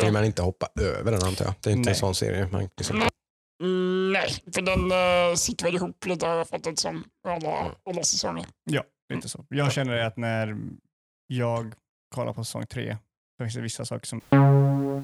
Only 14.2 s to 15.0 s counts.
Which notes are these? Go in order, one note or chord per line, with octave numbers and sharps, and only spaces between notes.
C#3